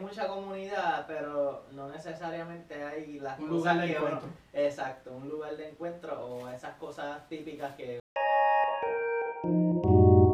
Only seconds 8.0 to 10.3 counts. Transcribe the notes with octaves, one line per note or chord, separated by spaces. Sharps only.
C#5 D#5 G#5 A#5
A#4 G5
F3 D#4
F#2 A2 G3 D#4 F#4